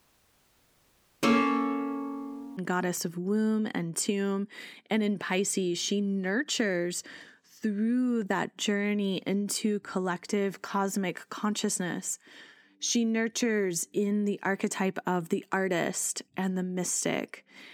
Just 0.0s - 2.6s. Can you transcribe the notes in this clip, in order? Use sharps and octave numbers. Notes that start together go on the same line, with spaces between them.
A#3 C#4 A4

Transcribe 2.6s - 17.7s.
goddess of womb and tomb. And in Pisces, she nurtures through that journey into collective cosmic consciousness. She nurtures in the archetype of the artist and the mystic.